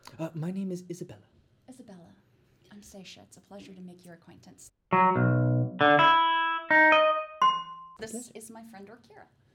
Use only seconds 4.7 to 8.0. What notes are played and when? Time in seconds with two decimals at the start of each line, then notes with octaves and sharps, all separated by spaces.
4.93 F#3
5.16 B1
5.81 D3
5.99 E4
6.71 D#4
6.92 D#5
7.42 C6